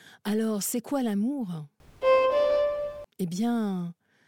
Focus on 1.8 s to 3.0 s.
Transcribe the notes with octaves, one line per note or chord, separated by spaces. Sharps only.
C5
D5